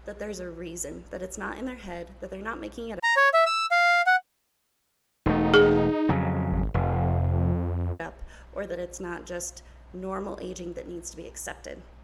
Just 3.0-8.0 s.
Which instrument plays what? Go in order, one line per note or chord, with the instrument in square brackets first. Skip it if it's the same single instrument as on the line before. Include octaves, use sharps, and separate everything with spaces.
[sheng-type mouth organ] A#5
C#5
E5
E6
F5
F#5
[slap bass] E1 A3 [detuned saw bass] D#4
[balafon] G#4
[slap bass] F2 C#3 F#3
[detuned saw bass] G#1
[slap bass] F1 [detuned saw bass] F2